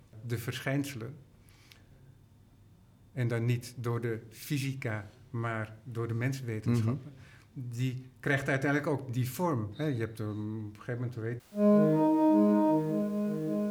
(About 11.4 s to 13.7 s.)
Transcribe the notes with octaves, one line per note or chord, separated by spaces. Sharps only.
G#3
D#3
D#4
D#4
G#3
D#4
D#3
G#3
G#3
D#3
G#3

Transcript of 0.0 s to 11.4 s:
de verschijnselen. En dan niet door de fysica, maar door de menswetenschappen. Die krijgt uiteindelijk ook die vorm. Hè? Je hebt um, op een gegeven moment, hoe heet